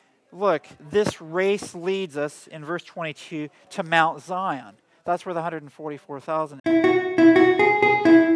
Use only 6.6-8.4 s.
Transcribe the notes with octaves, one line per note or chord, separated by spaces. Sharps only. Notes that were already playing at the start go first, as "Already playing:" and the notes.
E4
F#4
E4
F#4
G#4
G#4
E4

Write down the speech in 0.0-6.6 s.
Look, this race leads us, in verse 22, to Mount Zion that's where the 144,000